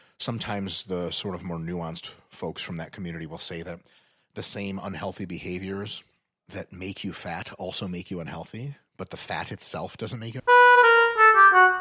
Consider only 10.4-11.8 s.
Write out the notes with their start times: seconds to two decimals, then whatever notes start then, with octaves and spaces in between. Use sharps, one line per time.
10.48 B4
10.76 B4
10.83 A#4
11.18 A4
11.35 G4
11.53 F#4